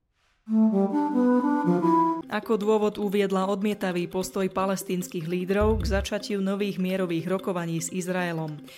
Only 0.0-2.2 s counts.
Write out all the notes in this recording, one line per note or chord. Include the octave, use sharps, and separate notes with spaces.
A3
G3
D4
B3
D4
F3
E4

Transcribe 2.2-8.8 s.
Ako dôvod uviedla odmietavý postoj palestínskych lídrov k začatiu nových mierových rokovaní s Izraelom,